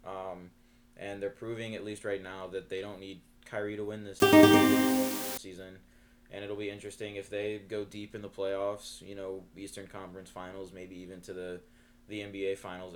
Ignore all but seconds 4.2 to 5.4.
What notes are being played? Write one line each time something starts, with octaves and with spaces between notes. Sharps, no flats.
G4
D#4
G4
C4